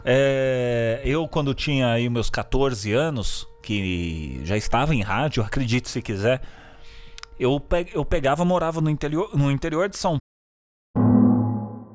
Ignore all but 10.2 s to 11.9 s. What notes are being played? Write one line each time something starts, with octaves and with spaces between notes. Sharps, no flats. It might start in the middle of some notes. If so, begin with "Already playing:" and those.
A2 G#3 B3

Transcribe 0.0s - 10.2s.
É, eu, quando tinha aí meus 14 anos, que já estava em rádio, acredite se quiser, Eu, pe eu pegava, morava no interior, no interior de São